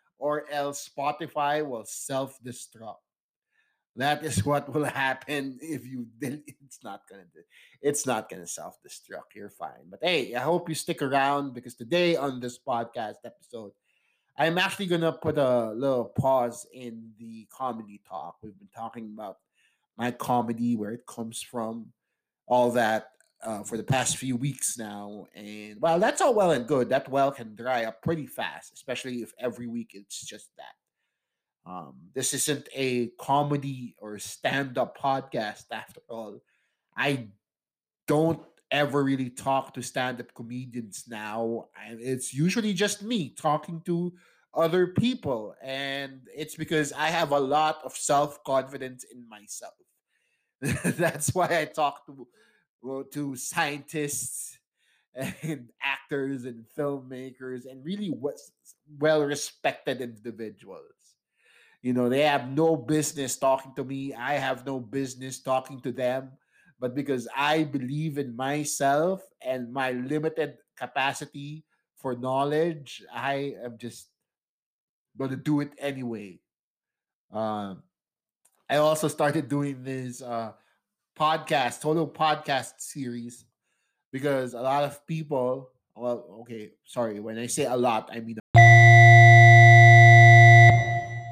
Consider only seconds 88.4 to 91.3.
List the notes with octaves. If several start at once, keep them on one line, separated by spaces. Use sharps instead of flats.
A#2 F5 B6